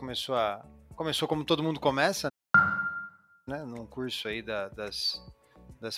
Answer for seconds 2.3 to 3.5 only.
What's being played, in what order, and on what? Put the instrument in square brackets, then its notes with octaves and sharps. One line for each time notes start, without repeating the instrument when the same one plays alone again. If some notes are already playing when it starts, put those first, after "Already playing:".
[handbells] F6